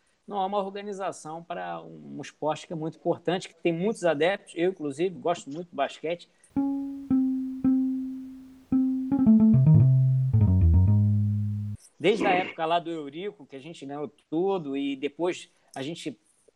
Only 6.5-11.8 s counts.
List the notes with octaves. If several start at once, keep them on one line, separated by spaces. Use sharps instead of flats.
C#4
C4
C4
C4
C#4
C4
A3
A3
C3
D#3
A2
C3
A2
G#2
F#2
E2
F#2
G#2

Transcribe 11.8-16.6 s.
desde a época lá do Eurico, que a gente ganhou tudo, e depois a gente